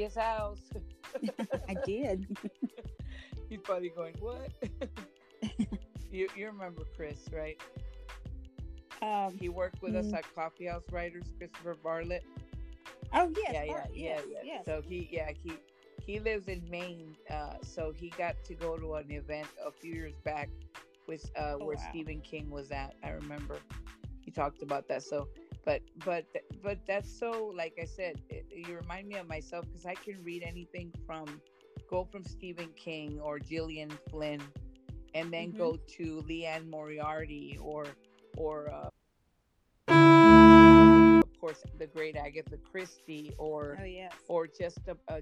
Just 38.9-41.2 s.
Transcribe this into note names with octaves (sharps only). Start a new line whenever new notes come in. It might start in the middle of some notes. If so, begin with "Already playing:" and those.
D3 E4
D2 A3